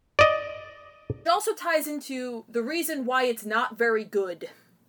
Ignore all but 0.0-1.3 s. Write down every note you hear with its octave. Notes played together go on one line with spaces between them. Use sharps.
D5 D#5